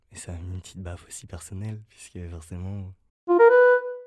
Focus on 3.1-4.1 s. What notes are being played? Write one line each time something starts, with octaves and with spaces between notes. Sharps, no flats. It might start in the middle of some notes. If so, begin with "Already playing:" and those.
F4
A#4
B4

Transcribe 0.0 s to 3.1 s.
Et ça a mis une petite baffe aussi personnelle, puisque forcément,